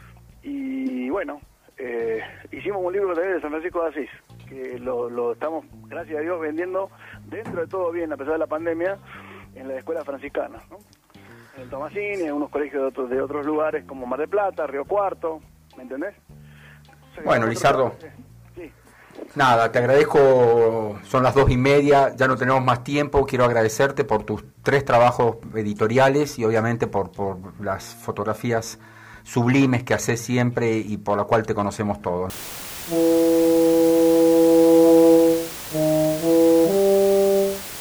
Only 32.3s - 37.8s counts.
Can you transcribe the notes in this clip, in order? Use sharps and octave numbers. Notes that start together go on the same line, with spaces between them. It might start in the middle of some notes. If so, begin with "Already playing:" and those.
E3
D#3
E3
G3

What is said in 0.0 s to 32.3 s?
Y bueno, eh, hicimos un libro también de San Francisco de Asís, que lo, lo estamos, gracias a Dios, vendiendo dentro de todo bien, a pesar de la pandemia, en la escuela franciscana, ¿no? En el Tomasini, en unos colegios de otros, de otros lugares como Mar de Plata, Río Cuarto, ¿me entendés? bueno, Lizardo. Nada, te agradezco, son las dos y media, ya no tenemos más tiempo, quiero agradecerte por tus tres trabajos editoriales y obviamente por, por las fotografías sublimes que haces siempre y por la cual te conocemos todos.